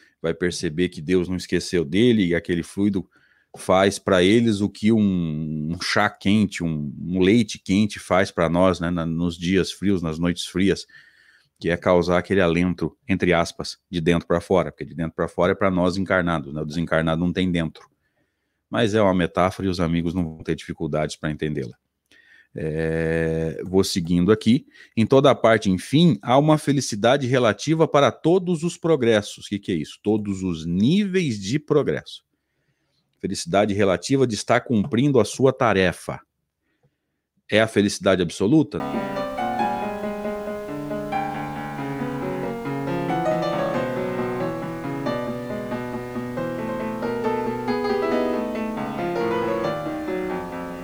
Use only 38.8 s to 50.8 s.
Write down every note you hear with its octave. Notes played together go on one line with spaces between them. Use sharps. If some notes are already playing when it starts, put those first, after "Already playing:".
Already playing: C#2 B3
G3
C4 D5
A#2 F#5
G3 G#5
G#3
G#3
G#3
G#3
D3
G#3
D2 G5
D2
D2
C#3
B3
F#3
A#3
C#3
F3
E3 F#5
D#5
E3
D5
C#2
C#5
B2 C5
F#3
B2
E3 C#5
E3
C#3
B2 D5
B2
G#3
B2
B2
B2
E3 C5
A3
C5
A3
B2 A#4
B2 A4
B2 A4
B3 G#4
G#4
B3 G4
E4
B3 D#4
A3
A3
C#2
F3 F4
A2 A#4
B4
A2
C#5
D#2 D5
D#3
F#3
F2
F2